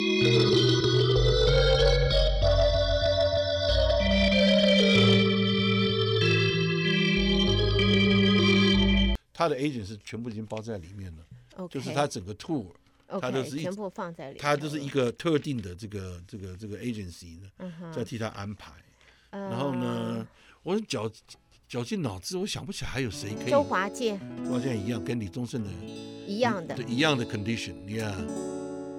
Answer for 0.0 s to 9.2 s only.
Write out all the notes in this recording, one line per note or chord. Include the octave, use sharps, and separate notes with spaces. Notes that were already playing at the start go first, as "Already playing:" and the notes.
Already playing: G#3 E4 F#4
B2 A#4
A4
G#4
B2 F4 G4
E4 F#4
B2 F#4 G#4
G4 A4
G1 A4 B4
C#3 A#4 C5
G1 B4 C#5
G1 C#5 D#5
F#2 D5 E5
F#2
F#2
F#2
A#1 C#5 D#5
D5 E5
G3
D5 E5
G3 C5 D5
C#5 D#5
G3 C5 D5
G#4 A#4
A2 G4 A4
G3
A2
A2
E3 F4 G4
E3
G3
G#1
G#2 G4
G#4
G4
G3 G#4
G4
G#4
G#2 G4
G#4
G3 F4 G4
A1